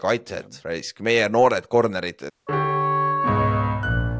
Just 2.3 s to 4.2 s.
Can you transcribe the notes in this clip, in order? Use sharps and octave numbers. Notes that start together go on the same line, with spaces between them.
D3 G4 C#5
C#2 G#2 B2
A#1 F#6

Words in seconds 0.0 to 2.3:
kaitset, meie noored corner'id,